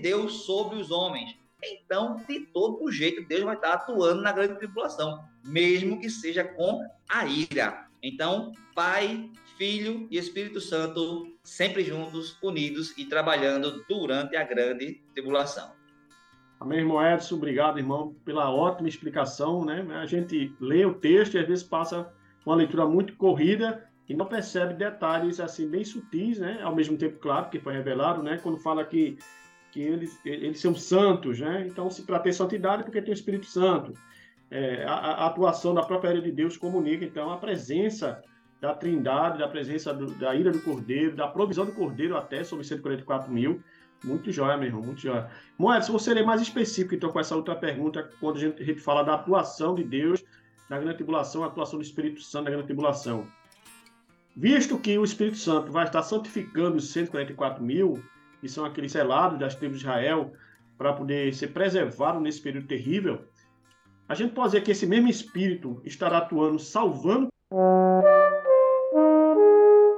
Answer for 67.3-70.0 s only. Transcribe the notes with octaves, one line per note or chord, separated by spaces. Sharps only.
F#3
D5
C5
D#4
G#4